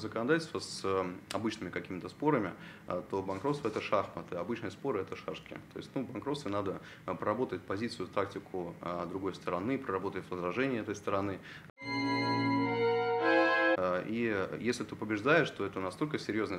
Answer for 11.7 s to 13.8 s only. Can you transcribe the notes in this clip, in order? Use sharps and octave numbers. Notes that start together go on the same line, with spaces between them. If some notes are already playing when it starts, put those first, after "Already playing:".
A#1 C#4 B5 C7
A#4 F#5
E4 C5 F#5 G#5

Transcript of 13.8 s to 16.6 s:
И если ты побеждаешь, то это настолько серьезный